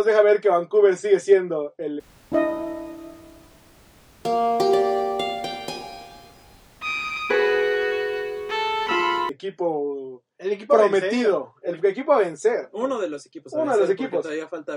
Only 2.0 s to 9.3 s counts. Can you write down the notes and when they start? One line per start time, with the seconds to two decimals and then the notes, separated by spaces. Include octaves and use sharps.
2.32 D4 E4 D#5 E5
4.25 A#3
4.60 G4
4.73 D5
5.19 F5
5.44 G5
5.68 G#5
6.82 D#6 D7
7.30 F#4 G#4 B4
8.50 A4
8.88 F4 B5 E6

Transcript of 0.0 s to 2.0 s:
nos deja ver que Vancouver sigue siendo el